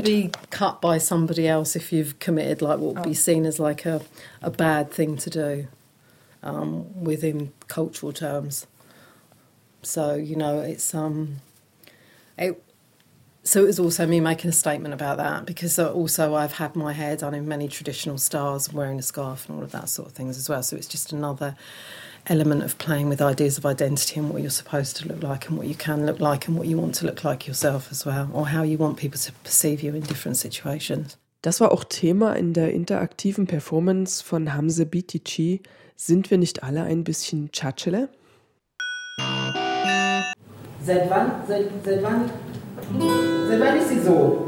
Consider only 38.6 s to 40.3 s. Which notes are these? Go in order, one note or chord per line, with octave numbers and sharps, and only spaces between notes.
F#6
C2 F7
E4 G4 F#5
G3 A6 E7 F7